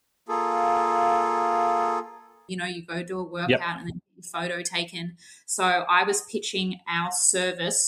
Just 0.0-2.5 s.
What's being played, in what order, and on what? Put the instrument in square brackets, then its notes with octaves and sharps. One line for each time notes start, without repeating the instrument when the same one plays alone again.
[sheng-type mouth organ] A#3 F4 G#4 A4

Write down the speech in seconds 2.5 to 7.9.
You know, you go do a workout yep. and then photo taken. So I was pitching our service.